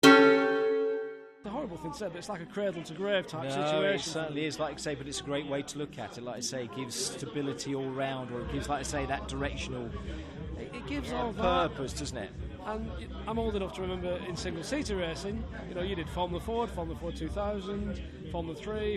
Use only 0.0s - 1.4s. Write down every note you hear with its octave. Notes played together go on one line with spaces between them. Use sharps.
C#4 G4 A4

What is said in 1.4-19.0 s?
a horrible thing to say, but it's like a cradle to grave type no, situation. it certainly is. Like I say, but it's a great way to look at it. Like I say, it gives stability all round, or it gives, like I say, that directional It, gives all that. purpose, doesn't it? And I'm old enough to remember in single seater racing, you know, you did Formula Ford, Formula Ford 2000, Formula 3,